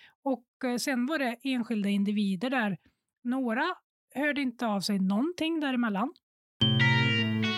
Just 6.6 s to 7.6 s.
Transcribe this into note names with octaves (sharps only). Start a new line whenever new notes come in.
A2 C3 G7
A#4 B6
A3
F#4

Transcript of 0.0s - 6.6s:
Och eh, sen var det enskilda individer där. Några hörde inte av sig någonting däremellan.